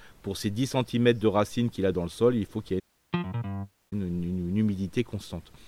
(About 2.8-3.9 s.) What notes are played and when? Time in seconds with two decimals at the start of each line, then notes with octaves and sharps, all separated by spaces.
3.14 F3
3.24 F#2
3.34 A#2
3.44 G2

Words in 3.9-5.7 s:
ait une, une- une humidité constante.